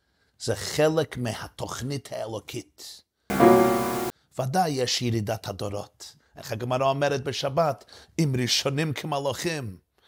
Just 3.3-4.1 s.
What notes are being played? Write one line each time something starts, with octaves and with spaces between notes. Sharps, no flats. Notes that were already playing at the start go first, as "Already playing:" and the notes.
Already playing: C2
B2 F#3 A#3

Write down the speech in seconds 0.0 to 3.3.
זה חלק מהתוכנית האלוקית.